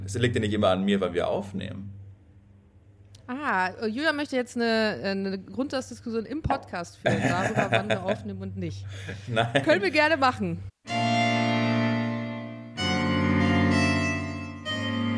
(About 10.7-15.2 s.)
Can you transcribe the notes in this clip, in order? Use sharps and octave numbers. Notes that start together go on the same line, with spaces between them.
A#2 F3 A3 D4 F5
F#2 D3 F3 A#3 F#5
F5
E5
G#2 F3 A#3 C#4 D#5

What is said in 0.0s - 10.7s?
Es liegt ja nicht immer an mir, weil wir aufnehmen. Ah, Julia möchte jetzt eine, eine Grundsatzdiskussion im Podcast führen, darüber, wann wir aufnehmen und nicht. Nein. Können wir gerne machen.